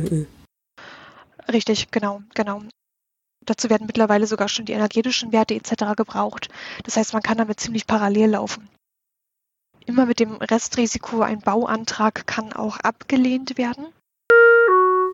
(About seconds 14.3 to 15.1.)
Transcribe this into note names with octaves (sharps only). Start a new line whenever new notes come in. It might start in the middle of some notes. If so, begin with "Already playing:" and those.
Already playing: A#4
F#4